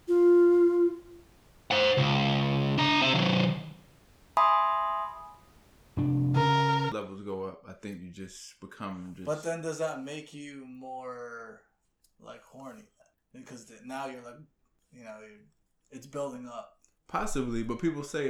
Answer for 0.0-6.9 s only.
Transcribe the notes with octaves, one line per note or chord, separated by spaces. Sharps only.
F4
C5 F#5
C#2
D4 A#5
C4 E5
D#3 F#3
E5 G#5 B5 C6 D#6
F1 D4
C#3 A#4